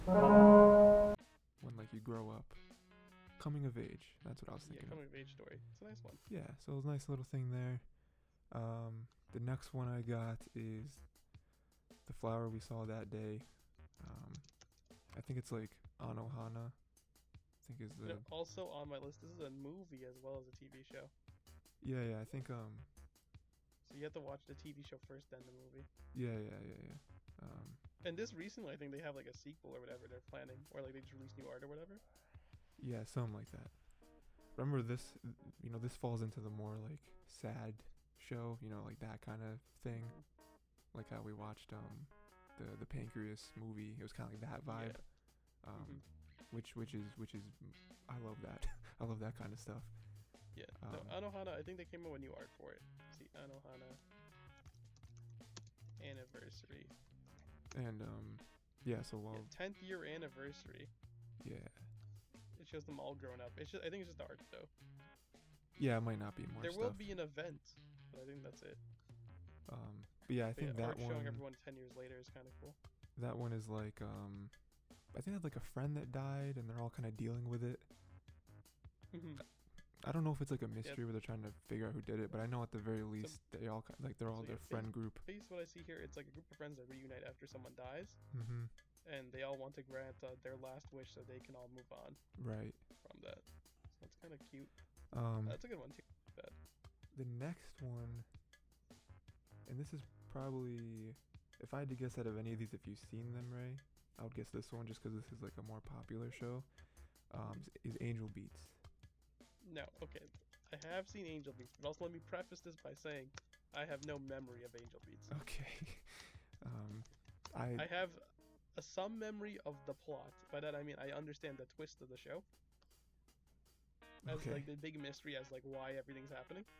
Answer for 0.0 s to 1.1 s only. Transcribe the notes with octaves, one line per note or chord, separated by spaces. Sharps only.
F#3
G#3
C#3
G#3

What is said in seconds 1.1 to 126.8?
when like you grow up, coming of age. That's what I was thinking. Yeah, coming of. of age story. It's a nice one. Yeah, so it was a nice little thing there. Um, the next one I got is the flower we saw that day. Um, I think it's like Anohana. I think is the know, also on my list, this is a movie as well as a TV show. yeah yeah I think um So you have to watch the TV show first, then the movie. yeah yeah yeah yeah um And this recently, I think they have like a sequel or whatever they're planning, or like they just released new art or whatever. Yeah, something like that. Remember this, you know, this falls into the more like sad show, you know, like that kind of thing. Like how we watched um the the pancreas movie. It was kind of like that vibe. Um which which is which is I love that. I love that kind of stuff. Yeah. Um, no, Anohana, I think they came out with new art for it. See, Anohana anniversary. And um yeah, so Yeah, well, 10th year anniversary. yeah. It shows them all grown up. It's just, I think it's just art though. Yeah, it might not be more there stuff. will be an event, but I think that's it. um but yeah, I But yeah, think that art showing everyone 10 years later is kind of cool. that one is like um I think that's like a friend that died and they're all kind of dealing with it. Mhm. I don't know if it's like a mystery where they're trying to figure out who did it, but I know at the very least they all like they're all so their friend group. Based what I see here, it's like a group of friends that reunite after someone dies, Mm-hmm. and they all want to grant uh, their last wish so they can all move on Right. from that. So it's kind of cute. Um, That's a good one too. the next one, and this is probably, if I had to guess out of any of these, if you've seen them, Ray, I would guess this one just because this is like a more popular show. Um, is Angel Beats. No, okay. I have seen Angel Beats, but also let me preface this by saying I have no memory of Angel Beats. Okay. um, I, I have a, some memory of the plot. By that I mean I understand the twist of the show. As okay. like the big mystery as like why everything's happening.